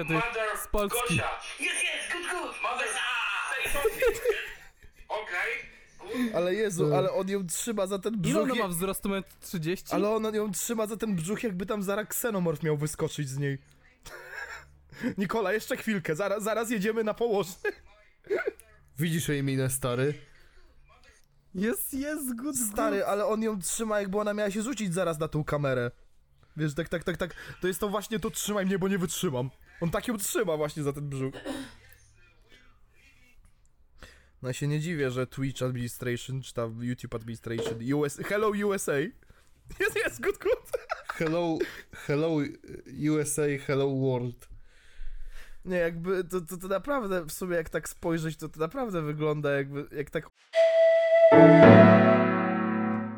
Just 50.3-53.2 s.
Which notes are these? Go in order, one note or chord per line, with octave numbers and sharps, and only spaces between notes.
E5
E3 D4 A4
A2 F#3 B3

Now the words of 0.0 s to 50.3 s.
ty z Polski. Yes, yes, good, good. Mother. Good. Ale Jezu, No. ale on ją trzyma za ten Ile brzuch. ona je- ma wzrostu? 1,30 m? Ale on ją trzyma za ten brzuch, jakby tam zaraz ksenomorf miał wyskoczyć z niej. Nikola, jeszcze chwilkę, zaraz, zaraz jedziemy na położny. Widzisz jej minę, stary? Jest, jest, good, Stary, ale on ją trzyma, jakby ona miała się rzucić zaraz na tą kamerę. Wiesz, tak, tak, tak, tak. To jest to właśnie to trzymaj mnie, bo nie wytrzymam. On tak ją trzyma właśnie za ten brzuch. No ja się nie dziwię, że Twitch Administration, czy tam YouTube Administration, US, Hello USA. Jest, jest, good, good. Hello, hello USA, hello world. Nie, jakby to, to, to naprawdę w sumie jak tak spojrzeć, to to naprawdę wygląda jakby, jak tak